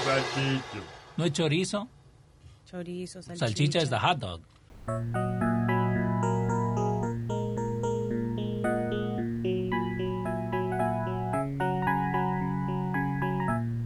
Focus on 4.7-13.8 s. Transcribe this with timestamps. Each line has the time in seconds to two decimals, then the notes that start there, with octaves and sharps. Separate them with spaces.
4.88 A#2 C#5 E5
5.14 F#3 D#5 F#5
5.41 A#2 E5 G#5
5.68 F#3 G#5 B5
5.95 A#2
6.23 F#3 A#4
6.49 A#2 A#4
6.77 F#3 G#4
7.03 A#2 A#4
7.29 G#3 A#4
7.57 A#2 A#4
7.83 G#3 A#4
8.11 A#2
8.38 G#3
8.64 A#2 D#5 F#5
8.92 G#3
9.18 A#2
9.45 F#3
9.72 A#2 G#5 B5
9.99 F#3
10.25 A#2 E5 G#5
10.52 F#3 G#5 B5
10.72 F#5
10.79 A#2 E5 G#5
11.07 F#3
11.33 C#3 E5 G#5
11.60 F#3 F#5 A#5
11.82 A#5
11.87 C#3 G#5 B5
12.14 F#3 G#5 B5
12.41 C#3
12.68 F#3
12.94 C#3 G#5 B5
13.22 F#3 G#5 B5
13.40 A#5
13.48 A#2 E5 G#5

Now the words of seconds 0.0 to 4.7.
Salchicho. ¿No es chorizo? Chorizo, salchicha. Salchicha es the hot dog.